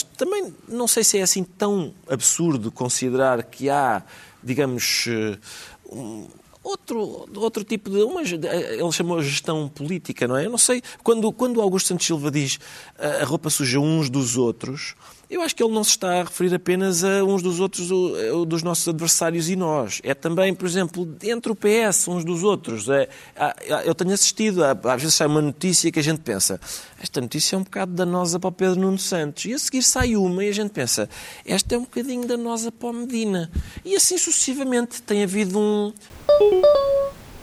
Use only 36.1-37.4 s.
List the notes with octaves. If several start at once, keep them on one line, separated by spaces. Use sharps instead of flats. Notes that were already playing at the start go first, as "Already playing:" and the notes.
D5
G#4
F#4
D5
C#5